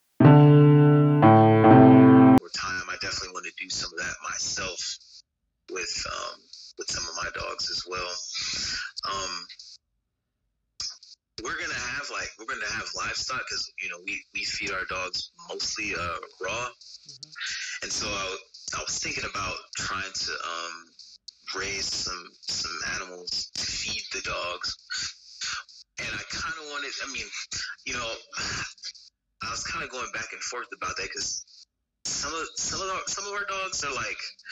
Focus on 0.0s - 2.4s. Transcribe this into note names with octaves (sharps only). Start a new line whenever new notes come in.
C3
D3
A2
A2
C3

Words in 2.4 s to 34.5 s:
more time, I definitely want to do some of that myself with um, with some of my dogs as well. Um, we're gonna have like we're gonna have livestock because you know we, we feed our dogs mostly uh, raw, mm-hmm. and so I, I was thinking about trying to um, raise some some animals to feed the dogs, and I kind of wanted. I mean, you know, I was kind of going back and forth about that because some of some of our, some of our dogs are like